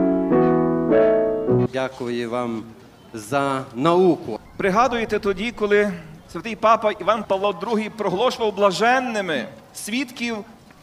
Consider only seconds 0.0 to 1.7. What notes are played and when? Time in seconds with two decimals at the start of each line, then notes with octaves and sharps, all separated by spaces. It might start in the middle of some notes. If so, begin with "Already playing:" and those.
Already playing: F#3 C#4 E4 A4
0.30 E3 B3 F#4
0.89 A3 D#4 A4 C#5 E5
1.47 B2 F#3 B3 F#4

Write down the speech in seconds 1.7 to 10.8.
дякую вам за науку. Пригадуєте тоді, коли святий папа Іван Павло II проголошував блаженними свідків